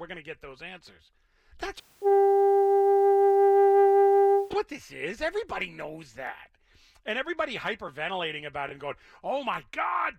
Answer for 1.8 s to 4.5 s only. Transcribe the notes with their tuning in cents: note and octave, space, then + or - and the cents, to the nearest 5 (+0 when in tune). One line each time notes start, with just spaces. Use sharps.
G4 +20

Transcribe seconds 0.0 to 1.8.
we're going to get those answers. That's